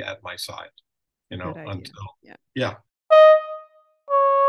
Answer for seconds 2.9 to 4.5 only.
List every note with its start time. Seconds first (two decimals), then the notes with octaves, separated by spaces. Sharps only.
3.11 D#5
4.10 C#5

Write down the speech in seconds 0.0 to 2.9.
at my side. You know, until Yeah. yeah,